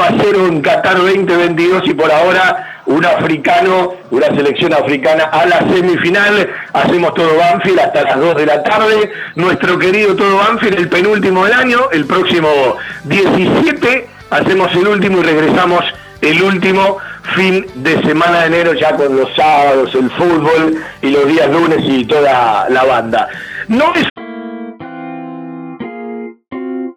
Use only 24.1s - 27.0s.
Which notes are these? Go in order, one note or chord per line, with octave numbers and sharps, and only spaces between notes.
A3 A#3 E4
E3 C4 F4 F#6
A#3 F4 G#4 F5
C4 F4 F#4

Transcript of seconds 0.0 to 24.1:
a 0 en Qatar 2022 y por ahora un africano, una selección africana a la semifinal. Hacemos todo Banfield hasta las 2 de la tarde. Nuestro querido todo Banfield, el penúltimo del año, el próximo 17. Hacemos el último y regresamos el último fin de semana de enero ya con los sábados, el fútbol y los días lunes y toda la banda. No es